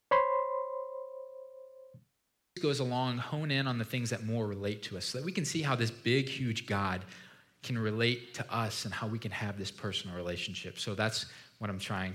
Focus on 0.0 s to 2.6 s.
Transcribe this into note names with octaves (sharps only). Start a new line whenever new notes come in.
C5 C#5 B5 C6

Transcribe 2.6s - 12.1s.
goes along, hone in on the things that more relate to us so that we can see how this big, huge God can relate to us and how we can have this personal relationship. So that's what I'm trying